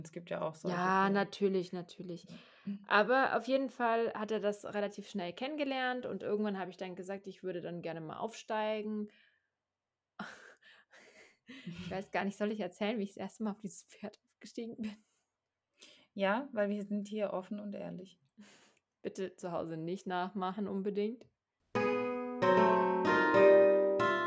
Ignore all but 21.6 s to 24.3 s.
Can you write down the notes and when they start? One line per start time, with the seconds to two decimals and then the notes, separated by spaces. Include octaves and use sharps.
21.75 B3 G#4
22.42 F#3 C4
22.57 A3
23.05 D#4 F4 A#4
23.34 G3 D#5
23.99 F4 E5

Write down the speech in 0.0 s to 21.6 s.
Es gibt ja auch solche Ja, Fälle. natürlich, natürlich. Aber auf jeden Fall hat er das relativ schnell kennengelernt und irgendwann habe ich dann gesagt, ich würde dann gerne mal aufsteigen. Ich weiß gar nicht, soll ich erzählen, wie ich das erste Mal auf dieses Pferd aufgestiegen bin? Ja, weil wir sind hier offen und ehrlich. Bitte zu Hause nicht nachmachen unbedingt.